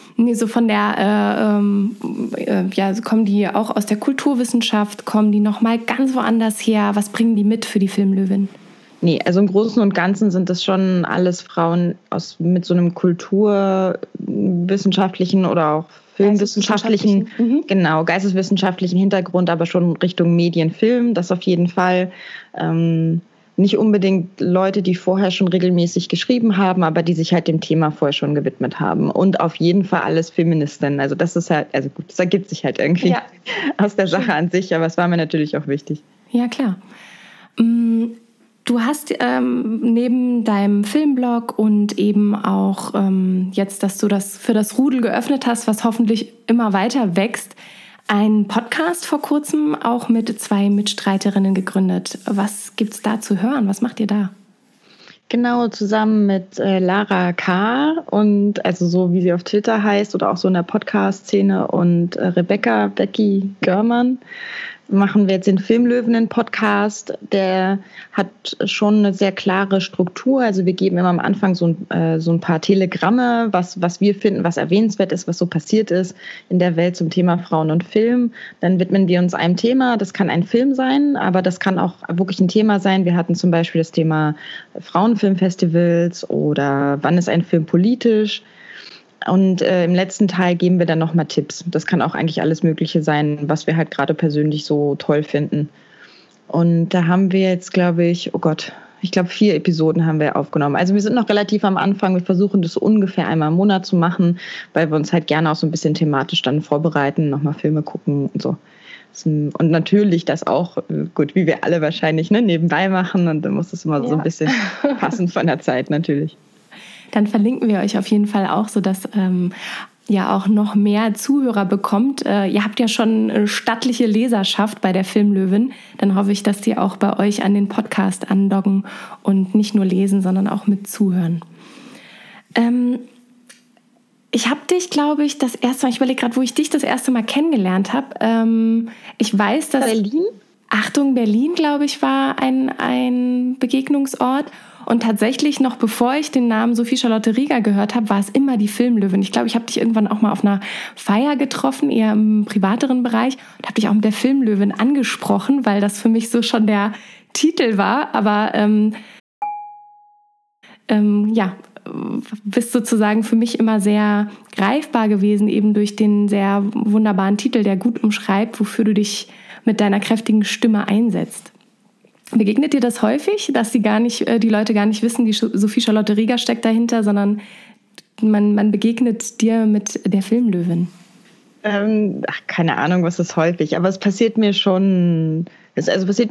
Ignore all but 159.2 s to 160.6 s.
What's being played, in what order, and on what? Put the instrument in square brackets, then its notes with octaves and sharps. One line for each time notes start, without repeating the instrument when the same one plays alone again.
[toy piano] G#5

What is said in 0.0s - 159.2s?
Nee, so von der, äh, ähm, äh, ja, kommen die auch aus der Kulturwissenschaft, kommen die nochmal ganz woanders her? Was bringen die mit für die Filmlöwin? Nee, also im Großen und Ganzen sind das schon alles Frauen aus, mit so einem kulturwissenschaftlichen oder auch filmwissenschaftlichen, mhm. genau, geisteswissenschaftlichen Hintergrund, aber schon Richtung Medienfilm, das auf jeden Fall. Ähm, nicht unbedingt Leute, die vorher schon regelmäßig geschrieben haben, aber die sich halt dem Thema vorher schon gewidmet haben. Und auf jeden Fall alles Feministinnen. Also das ist halt, also gut, das ergibt sich halt irgendwie ja. aus der Sache an sich, aber es war mir natürlich auch wichtig. Ja, klar. Mm, du hast ähm, neben deinem Filmblog und eben auch ähm, jetzt, dass du das für das Rudel geöffnet hast, was hoffentlich immer weiter wächst, einen Podcast vor kurzem auch mit zwei Mitstreiterinnen gegründet. Was gibt es da zu hören? Was macht ihr da? Genau, zusammen mit äh, Lara K. und also so wie sie auf Twitter heißt oder auch so in der Podcast-Szene und äh, Rebecca Becky Görmann machen wir jetzt den Filmlöwen Podcast. Der hat schon eine sehr klare Struktur. Also wir geben immer am Anfang so ein, äh, so ein paar Telegramme, was, was wir finden, was erwähnenswert ist, was so passiert ist in der Welt zum Thema Frauen und Film. Dann widmen wir uns einem Thema. Das kann ein Film sein, aber das kann auch wirklich ein Thema sein. Wir hatten zum Beispiel das Thema Frauenfilmfestivals oder wann ist ein Film politisch. Und äh, im letzten Teil geben wir dann nochmal Tipps. Das kann auch eigentlich alles Mögliche sein, was wir halt gerade persönlich so toll finden. Und da haben wir jetzt, glaube ich, oh Gott, ich glaube, vier Episoden haben wir aufgenommen. Also wir sind noch relativ am Anfang. Wir versuchen das ungefähr einmal im Monat zu machen, weil wir uns halt gerne auch so ein bisschen thematisch dann vorbereiten, nochmal Filme gucken und so. Und natürlich das auch, äh, gut, wie wir alle wahrscheinlich, ne, nebenbei machen. Und dann muss das immer ja. so ein bisschen passen von der Zeit natürlich dann verlinken wir euch auf jeden Fall auch, sodass ähm, ja auch noch mehr Zuhörer bekommt. Äh, ihr habt ja schon eine stattliche Leserschaft bei der Filmlöwin. Dann hoffe ich, dass die auch bei euch an den Podcast andocken und nicht nur lesen, sondern auch mit zuhören. Ähm, ich habe dich, glaube ich, das erste Mal, ich überlege gerade, wo ich dich das erste Mal kennengelernt habe. Ähm, ich weiß, dass. Berlin? Achtung, Berlin, glaube ich, war ein, ein Begegnungsort. Und tatsächlich noch bevor ich den Namen Sophie Charlotte Rieger gehört habe, war es immer die Filmlöwin. Ich glaube, ich habe dich irgendwann auch mal auf einer Feier getroffen, eher im privateren Bereich, und habe dich auch mit der Filmlöwin angesprochen, weil das für mich so schon der Titel war. Aber ähm,